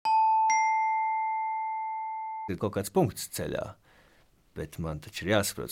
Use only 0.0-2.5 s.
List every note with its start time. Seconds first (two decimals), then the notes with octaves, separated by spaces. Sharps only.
0.05 A5
0.50 C7